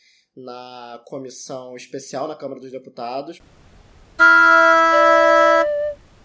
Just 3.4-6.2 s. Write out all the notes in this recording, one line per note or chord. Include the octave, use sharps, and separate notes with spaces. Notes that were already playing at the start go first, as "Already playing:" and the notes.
E4 E5 F6
D5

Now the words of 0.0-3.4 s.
na comissão especial na Câmara dos Deputados.